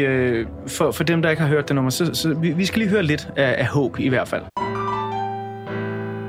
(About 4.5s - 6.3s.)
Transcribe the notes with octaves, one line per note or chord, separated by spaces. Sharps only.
A2 G3 B5
D6
B5
A5
G5
A2 E3 G3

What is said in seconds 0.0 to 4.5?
øh, for, for dem, der ikke har hørt det nummer, så, så vi, vi skal lige høre lidt af, af håb i hvert fald.